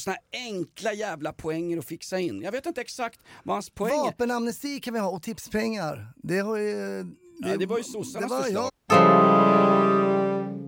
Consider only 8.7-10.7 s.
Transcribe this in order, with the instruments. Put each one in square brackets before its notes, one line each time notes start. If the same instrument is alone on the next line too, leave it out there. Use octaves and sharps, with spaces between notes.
[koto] C#3 F3 A4 [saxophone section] G3 [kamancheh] G#3 E4 [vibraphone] D#6